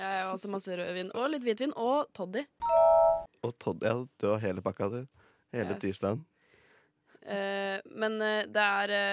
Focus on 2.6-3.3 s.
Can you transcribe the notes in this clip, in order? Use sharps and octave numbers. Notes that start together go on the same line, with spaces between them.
D5 E5 G#5 A#5 E6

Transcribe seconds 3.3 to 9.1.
Og toddy, ja, du har hele pakka, du. Hele Yes. tirsdagen. Eh, men eh, det er